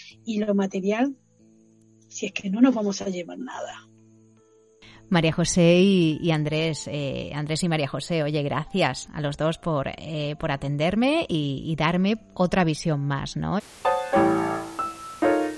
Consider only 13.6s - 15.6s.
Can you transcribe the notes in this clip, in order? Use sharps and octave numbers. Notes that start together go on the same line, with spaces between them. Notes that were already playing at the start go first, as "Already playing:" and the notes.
C5 C#5 F#5 A5 D#6
A1 E3 G3 G4 C#5 G5
E6
D#4 F4 A4 A#4 C#5